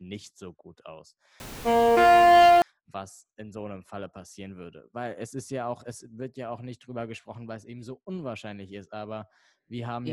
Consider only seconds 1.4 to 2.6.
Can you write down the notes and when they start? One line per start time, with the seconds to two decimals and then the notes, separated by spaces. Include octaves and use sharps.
1.65 A#3
1.96 F4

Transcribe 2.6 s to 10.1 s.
was in so einem Falle passieren würde. Weil es ist ja auch, es wird ja auch nicht drüber gesprochen, weil es eben so unwahrscheinlich ist. Aber wir haben eben.